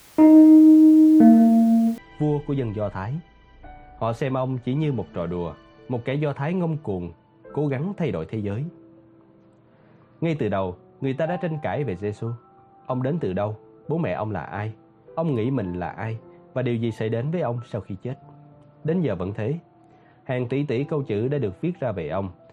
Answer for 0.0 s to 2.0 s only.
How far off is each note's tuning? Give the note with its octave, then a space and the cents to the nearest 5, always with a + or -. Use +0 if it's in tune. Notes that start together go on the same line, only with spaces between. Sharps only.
D#4 +5
A#3 -40